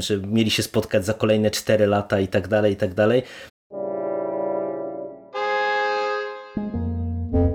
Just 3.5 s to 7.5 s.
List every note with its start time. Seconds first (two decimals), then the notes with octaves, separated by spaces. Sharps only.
3.71 A#1 C#3 G3 E4
5.35 G#4 C5 G#5
6.57 G#3
6.74 F2 A#3
7.31 D1 C2 F2 B3